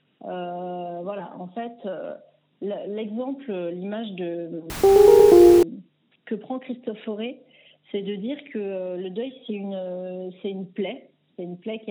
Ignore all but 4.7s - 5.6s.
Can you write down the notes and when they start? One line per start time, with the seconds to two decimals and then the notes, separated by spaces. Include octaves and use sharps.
4.83 G4
4.96 G#4
5.08 A#4
5.19 G#4
5.32 F4